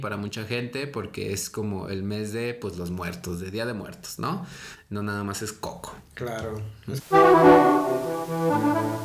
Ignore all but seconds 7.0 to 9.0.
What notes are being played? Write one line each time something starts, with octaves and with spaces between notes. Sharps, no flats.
E3 G4
F#4
E3 E4
D4 F#4
C3
C3
E3
E3
A2 D4
D4
A2 E4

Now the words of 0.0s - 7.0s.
para mucha gente porque es como el mes de pues los muertos, de Día de Muertos, ¿no? No nada más es coco. Claro. Es